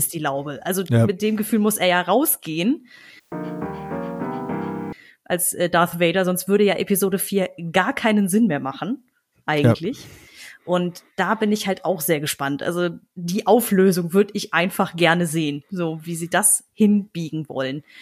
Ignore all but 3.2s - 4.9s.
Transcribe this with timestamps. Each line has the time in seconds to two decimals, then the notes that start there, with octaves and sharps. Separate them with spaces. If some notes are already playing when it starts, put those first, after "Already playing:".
3.32 D3 F3 A#3 D#4
3.61 D#2 D#3 G3
3.91 F3 A#3 C#4
4.20 C3 D#3 G3 B3
4.49 G2 E3 G3 A#3